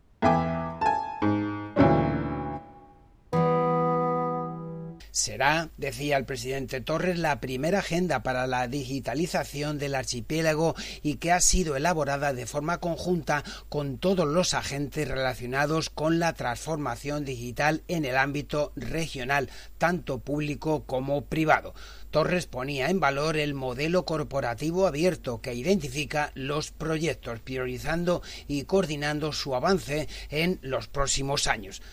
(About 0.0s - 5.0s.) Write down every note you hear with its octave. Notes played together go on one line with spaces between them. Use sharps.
E2 E3 E5 G5 G#5 D6
G#5 A5
G#2
D2 A#2 E3 F#3 C#4 D4
E3 G3 B3